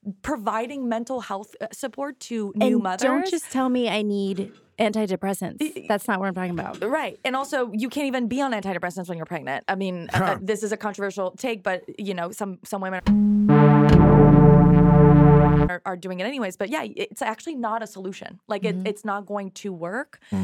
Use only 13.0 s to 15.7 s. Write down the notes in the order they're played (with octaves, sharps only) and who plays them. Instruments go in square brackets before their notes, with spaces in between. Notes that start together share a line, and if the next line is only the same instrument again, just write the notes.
[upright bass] G#3
[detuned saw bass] D3
[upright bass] D#1 F3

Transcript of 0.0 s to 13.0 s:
providing mental health uh, support to new and mothers. don't just tell me i need antidepressants that's not what i'm talking about Right. And also, you can't even be on antidepressants when you're pregnant. I mean, uh, uh, this is a controversial take, but you know, some some women